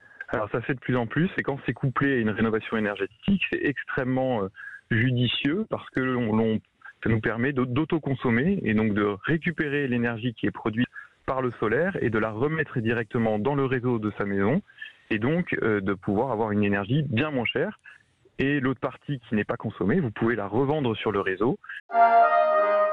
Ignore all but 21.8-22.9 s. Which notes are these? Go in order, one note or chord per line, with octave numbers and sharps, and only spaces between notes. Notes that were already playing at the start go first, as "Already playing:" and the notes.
A#3 D4 G4 F5
D#5
G#3 D#4 G4 D#5